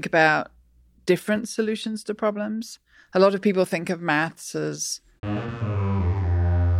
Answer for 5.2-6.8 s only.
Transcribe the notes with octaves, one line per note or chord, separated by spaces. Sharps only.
G#2
A#2
A#2
G#2
G2
F2
G2
F2